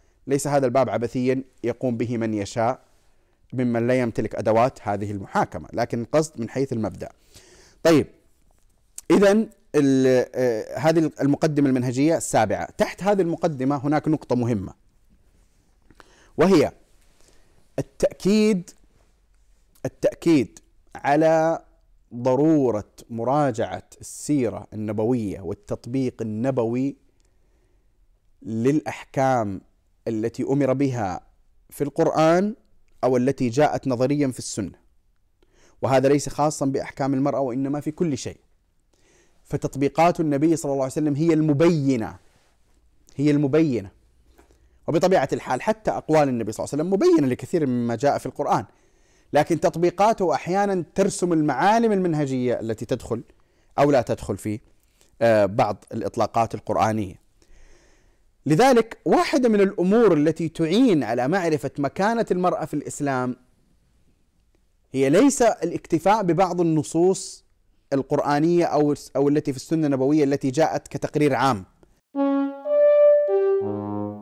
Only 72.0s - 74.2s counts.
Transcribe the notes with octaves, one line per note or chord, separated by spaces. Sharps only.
C#4
D5
G4
G#2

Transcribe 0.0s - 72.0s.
ليس هذا الباب عبثيا يقوم به من يشاء ممن لا يمتلك أدوات هذه المحاكمة، لكن القصد من حيث المبدأ. طيب اذا آه، هذه المقدمة المنهجية السابعة، تحت هذه المقدمة هناك نقطة مهمة وهي التاكيد التأكيد على ضرورة مراجعة السيرة النبوية والتطبيق النبوي للأحكام التي أمر بها في القرآن أو التي جاءت نظريا في السنة. وهذا ليس خاصا بأحكام المرأة وإنما في كل شيء. فتطبيقات النبي صلى الله عليه وسلم هي المبينة. هي المبينة. وبطبيعة الحال حتى أقوال النبي صلى الله عليه وسلم مبينة لكثير مما جاء في القرآن. لكن تطبيقاته أحيانا ترسم المعالم المنهجية التي تدخل أو لا تدخل في آه، بعض الإطلاقات القرآنية. لذلك واحدة من الأمور التي تعين على معرفة مكانة المرأة في الإسلام هي ليس الاكتفاء ببعض النصوص القرآنية أو أو التي في السنة النبوية التي جاءت كتقرير عام